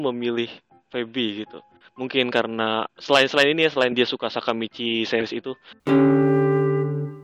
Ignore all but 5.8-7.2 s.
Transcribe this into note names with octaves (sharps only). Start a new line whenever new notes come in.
D3 C#4 G4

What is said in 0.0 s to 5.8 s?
memilih Feby gitu? Mungkin karena selain selain ini ya, selain dia suka Sakamichi series itu,